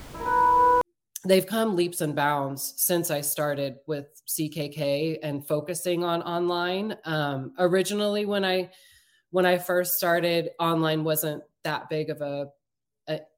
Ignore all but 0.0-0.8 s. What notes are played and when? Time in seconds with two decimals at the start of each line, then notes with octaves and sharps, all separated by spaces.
0.14 E4
0.20 A#4
0.25 B4